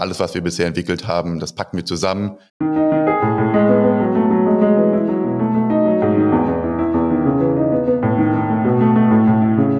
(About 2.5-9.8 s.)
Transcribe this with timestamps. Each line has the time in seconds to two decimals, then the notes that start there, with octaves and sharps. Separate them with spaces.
2.60 D#3
2.76 D#4
2.92 D#3
3.07 G#4
3.22 A2
3.38 A2
3.54 G#3
3.69 B3
3.84 B3
4.00 F#3
4.15 A3
4.30 F#3
4.46 G#3
4.61 G#3
4.77 E3
4.93 E4
5.08 F#3
5.24 B2
5.39 A3
5.55 A3
5.70 D#4
5.85 F#3
6.02 G#2
6.17 D#3
6.32 E2
6.48 E2
6.63 E4
6.79 E4
6.94 E2
7.10 D#3
7.25 C#3
7.40 E3
7.57 D#4
7.72 B3
7.87 B3
8.02 A2
8.18 D#3
8.34 D#3
8.50 A3
8.64 B2
8.81 A3
8.96 A3
9.11 A2
9.27 A2
9.42 E4
9.58 C#3